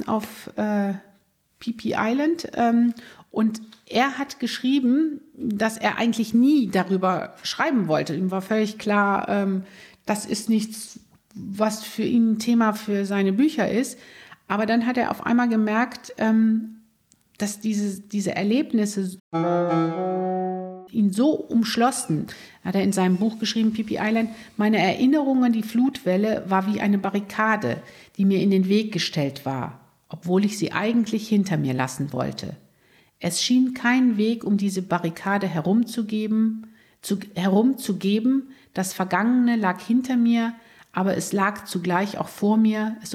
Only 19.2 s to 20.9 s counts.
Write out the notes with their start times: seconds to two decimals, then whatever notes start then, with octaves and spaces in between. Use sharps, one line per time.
19.33 E3
19.43 F3
19.69 E3
19.95 F#3